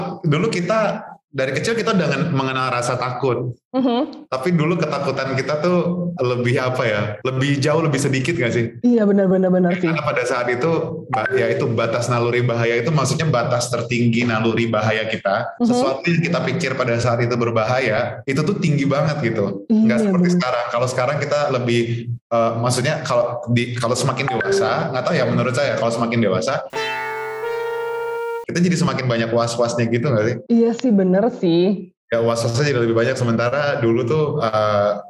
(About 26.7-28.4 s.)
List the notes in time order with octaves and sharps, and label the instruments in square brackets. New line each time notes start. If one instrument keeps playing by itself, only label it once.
[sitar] C3 A4
[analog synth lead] A#4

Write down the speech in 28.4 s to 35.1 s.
kita jadi semakin banyak was-wasnya gitu nggak sih? iya sih bener sih Ya was-wasnya jadi lebih banyak sementara dulu tuh eh,